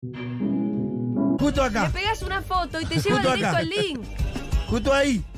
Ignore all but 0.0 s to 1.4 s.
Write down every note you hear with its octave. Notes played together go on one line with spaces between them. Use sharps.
B2
G#3 C#4 E4
B2
G#3 C#4 E4